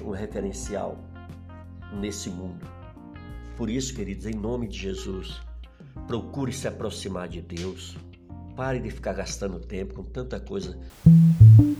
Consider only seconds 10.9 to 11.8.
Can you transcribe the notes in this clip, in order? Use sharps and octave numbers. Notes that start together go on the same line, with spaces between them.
E3
A2
D4